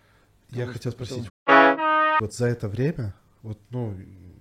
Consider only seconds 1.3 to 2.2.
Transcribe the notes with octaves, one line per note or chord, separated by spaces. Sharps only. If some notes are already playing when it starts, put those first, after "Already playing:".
C#3 E3 C#4
D#4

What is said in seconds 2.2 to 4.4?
вот за это время, вот, ну,